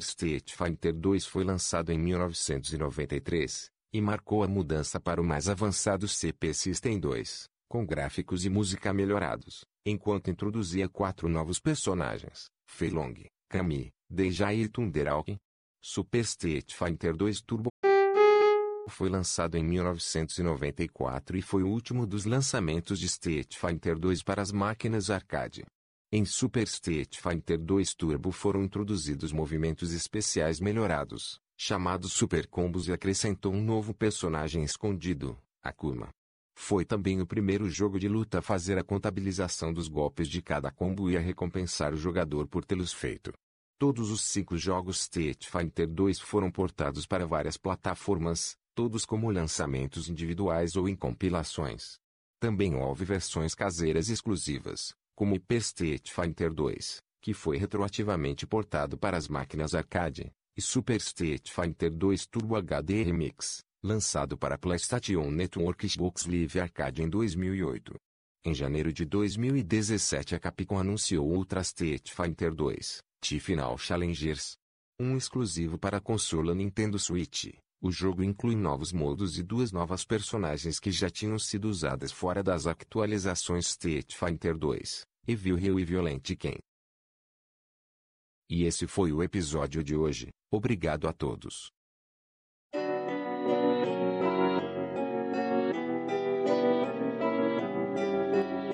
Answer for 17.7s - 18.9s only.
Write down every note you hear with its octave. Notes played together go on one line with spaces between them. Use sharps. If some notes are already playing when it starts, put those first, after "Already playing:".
G4
G#4